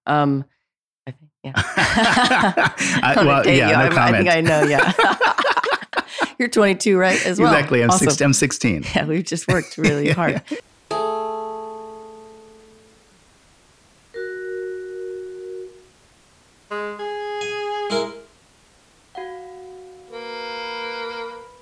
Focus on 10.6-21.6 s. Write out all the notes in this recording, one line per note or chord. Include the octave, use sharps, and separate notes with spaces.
A3 G#4
F#4 A#4
G#3
G#4
G#5
G#3 E4 A#4
F#4 F5 F#5
A#3 B4